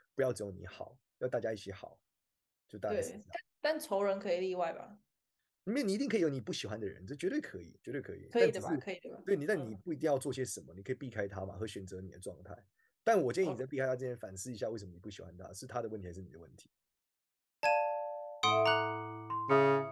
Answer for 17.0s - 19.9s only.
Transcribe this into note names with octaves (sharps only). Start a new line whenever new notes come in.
D5 F5 A5 G#6 D#7
A2 E4 F#5 C6 D#6 D7
A#5 D6 F#6 C#7 F#7
C6
C#3 E5 D#6 C#7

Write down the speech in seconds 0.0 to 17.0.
不要只有你好，要大家一起好，就大概是这样。对，但仇人可以例外吧？里面你一定可以有你不喜欢的人，这绝对可以，绝对可以，可以的吧？可以的吧？对你，但你不一定要做些什么，嗯、你可以避开他嘛，和选择你的状态。但我建议你在避开他之前，反思一下为什么你不喜欢他，是他的问题还是你的问题？